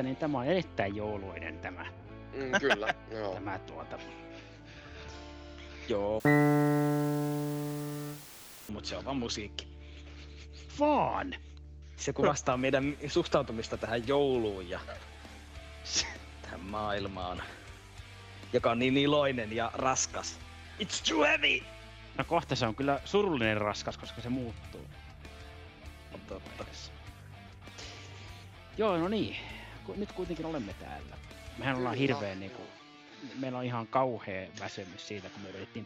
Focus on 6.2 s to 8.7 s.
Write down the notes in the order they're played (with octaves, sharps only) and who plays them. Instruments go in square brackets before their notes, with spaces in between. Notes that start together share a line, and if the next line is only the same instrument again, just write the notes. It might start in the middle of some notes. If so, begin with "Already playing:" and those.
[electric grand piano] D3 A#6 B6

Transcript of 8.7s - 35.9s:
mutta se on vaan musiikki. Vaan! Se kuvastaa meidän suhtautumista tähän jouluun ja tähän maailmaan, joka on niin iloinen ja raskas. It's too heavy! No kohta se on kyllä surullinen raskas, koska se muuttuu. On totta. Joo, no niin. Nyt kuitenkin olemme täällä. Mehän ollaan Kyllä. hirveän niinku... Meillä on ihan kauhea väsymys siitä, kun me yritettiin